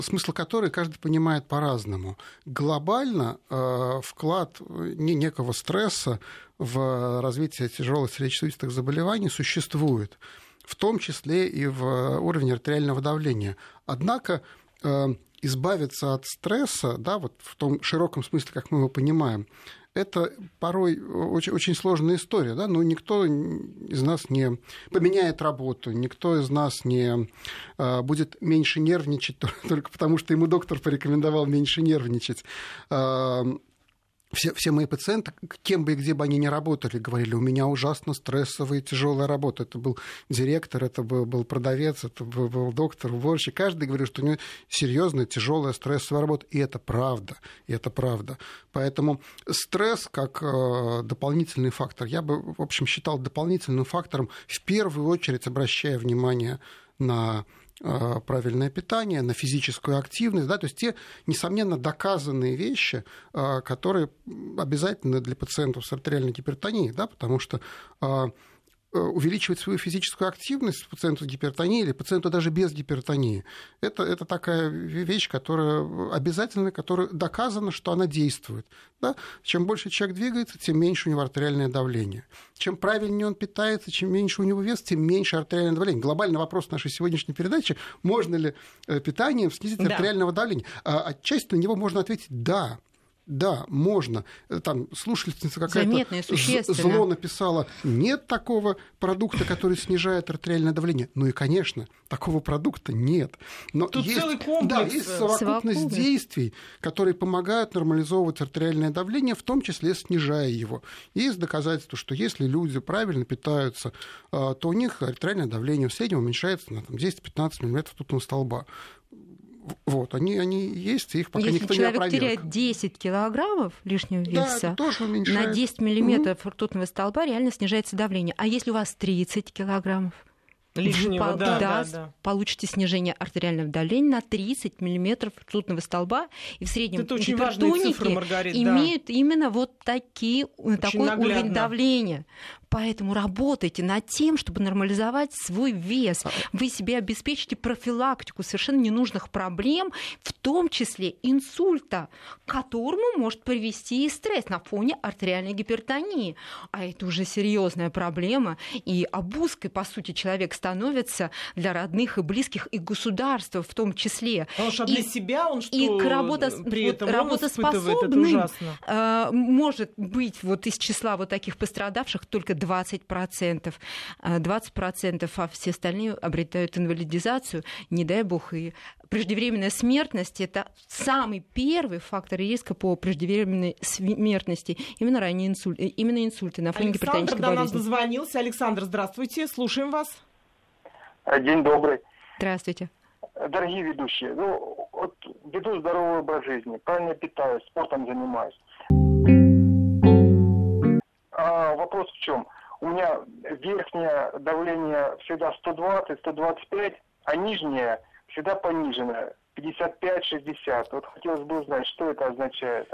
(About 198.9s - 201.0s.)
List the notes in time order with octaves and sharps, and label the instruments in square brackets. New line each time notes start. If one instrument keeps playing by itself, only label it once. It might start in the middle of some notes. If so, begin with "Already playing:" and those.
Already playing: [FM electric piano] D#2 D3 G3 C4 G4
G2 F#3 C4
G2 F#3 C4 F#4 A4
D3 F#3 A#3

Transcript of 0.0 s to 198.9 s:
смысл которой каждый понимает по-разному. Глобально э, вклад не, некого стресса в развитие тяжелых сердечно-сосудистых заболеваний существует, в том числе и в уровне артериального давления. Однако э, избавиться от стресса, да, вот в том широком смысле, как мы его понимаем, это порой очень, очень сложная история. Да? Но никто из нас не поменяет работу, никто из нас не а, будет меньше нервничать только потому, что ему доктор порекомендовал меньше нервничать. А, все, все мои пациенты, кем бы и где бы они ни работали, говорили, у меня ужасно стрессовая и тяжелая работа. Это был директор, это был, был продавец, это был, был доктор, уборщик. Каждый говорил, что у него серьезная, тяжелая, стрессовая работа. И это правда. И это правда. Поэтому стресс как э, дополнительный фактор, я бы, в общем, считал дополнительным фактором, в первую очередь обращая внимание на правильное питание, на физическую активность, да, то есть те, несомненно, доказанные вещи, э, которые обязательны для пациентов с артериальной гипертонией, да, потому что э, Э, увеличивать свою физическую активность пациенту с гипертонией или пациенту даже без гипертонии. Это, это такая вещь, которая обязательна, которая доказано, что она действует. Да? Чем больше человек двигается, тем меньше у него артериальное давление. Чем правильнее он питается, чем меньше у него вес, тем меньше артериальное давление. Глобальный вопрос нашей сегодняшней передачи– можно ли э, питанием снизить да. артериального давления? А отчасти на него можно ответить «да». Да, можно. Э, там слушательница какая-то зло написала, нет такого продукта, который снижает артериальное давление. Ну и, конечно, такого продукта нет. Но Тут есть, целый комплекс. Да, есть совокупность, совокупность действий, которые помогают нормализовывать артериальное давление, в том числе снижая его. Есть доказательства, что если люди правильно питаются, э, то у них артериальное давление в среднем уменьшается на 10-15 мм ртутного столба. Вот, они, они есть, их пока Если никто человек не опроверг. теряет 10 килограммов лишнего веса, да, тоже на 10 миллиметров угу. ртутного столба реально снижается давление. А если у вас 30 килограммов? лишнего, вы да, да, да, да. получите снижение артериального давления на 30 мм ртутного столба, и в среднем Это очень важные цифры, Маргарита, имеют да. именно вот такие, очень такой наглядно. уровень давления. Поэтому работайте над тем, чтобы нормализовать свой вес. Вы себе обеспечите профилактику совершенно ненужных проблем, в том числе инсульта, к которому может привести и стресс на фоне артериальной гипертонии. А это уже серьезная проблема. И обузкой, по сути, человек становится для родных и близких и государства в том числе. Потому что и, для себя он что и к работа, при этом вот, работоспособным это ужасно. Э, может быть вот из числа вот таких пострадавших только 20%. 20%, а все остальные обретают инвалидизацию, не дай бог, и преждевременная смертность– это самый первый фактор риска по преждевременной смертности, именно ранние инсульты, именно инсульты на фоне Александр гипертонической до болезни. нас дозвонился. Александр, здравствуйте, слушаем вас. День добрый. Здравствуйте. Дорогие ведущие, ну, вот веду здоровый образ жизни, правильно питаюсь, спортом занимаюсь.